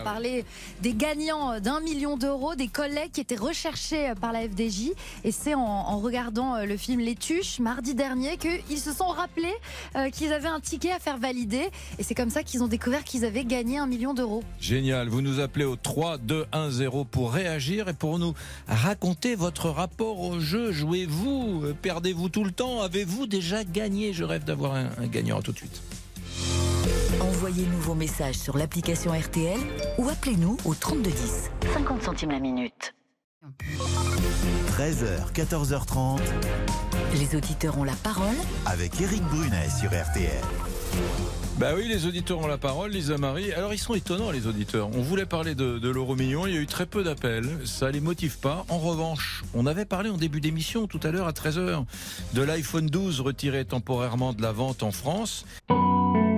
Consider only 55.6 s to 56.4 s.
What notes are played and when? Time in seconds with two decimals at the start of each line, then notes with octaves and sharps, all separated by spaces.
55.70 F#2 B3 B4
56.15 A3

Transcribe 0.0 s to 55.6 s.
parler des gagnants euh, d'un million d'euros, des collègues qui étaient recherchés par la FDJ. Et c'est en, en regardant le film Les Tuches mardi dernier qu'ils se sont rappelés euh, qu'ils avaient un ticket à faire valider. Et c'est comme ça qu'ils ont découvert qu'ils avaient gagné un million d'euros. génial. Vous nous appelez au 3 2 1 0 pour réagir et pour nous raconter votre rapport au jeu. Jouez-vous Perdez-vous tout le temps? Avez-vous déjà gagné? Je rêve d'avoir un, un gagnant. À tout de suite. Envoyez-nous vos messages sur l'application RTL ou appelez-nous au 3210. 50 centimes la minute. 13h, 14h30, Les auditeurs ont la parole avec Eric Brunet sur RTL. Bah oui, les auditeurs ont la parole, Lisa Marie. Alors ils sont étonnants, les auditeurs. On voulait parler de, de l'euro million, il y a eu très peu d'appels, ça les motive pas. En revanche, on avait parlé en début d'émission tout à l'heure à 13h de l'iPhone 12 retiré temporairement de la vente en France.